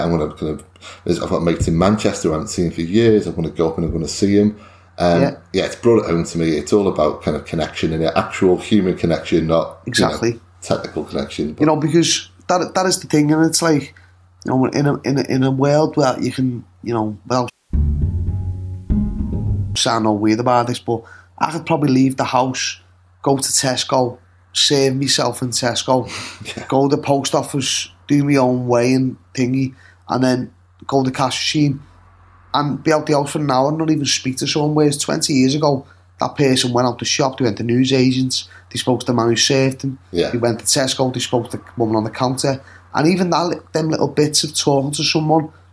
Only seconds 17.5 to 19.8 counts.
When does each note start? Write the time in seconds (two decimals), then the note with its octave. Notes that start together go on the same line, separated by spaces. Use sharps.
17.73 D2
18.02 F2
18.27 F#2
18.90 G#3
19.19 D#4
19.33 G#2
19.49 G2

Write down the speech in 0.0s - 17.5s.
I'm going to kind of, I've got mates in Manchester I haven't seen for years. I'm going to go up and I'm going to see him. Um, Yeah. yeah. it's brought it home to me. It's all about kind of connection and actual human connection, not you know, Exactly. technical connection. But you know, because that that is the thing, and it's like, you know, in a in a, in a world where you can, you know, without